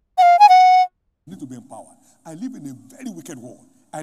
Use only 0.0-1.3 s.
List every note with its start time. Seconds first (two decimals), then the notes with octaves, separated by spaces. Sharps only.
0.18 F#5
0.22 F5
0.39 G#5
0.49 F#5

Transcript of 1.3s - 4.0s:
need to be empowered. I live in a very wicked world. I